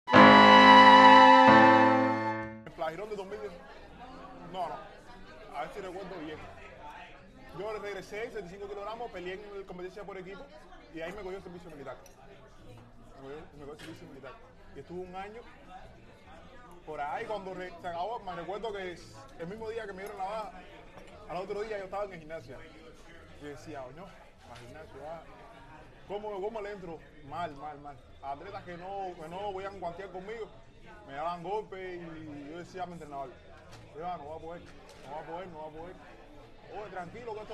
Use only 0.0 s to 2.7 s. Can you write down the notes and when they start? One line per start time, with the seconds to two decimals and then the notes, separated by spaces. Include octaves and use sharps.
0.13 G#1 G#2 C4 A5 B5
1.47 A2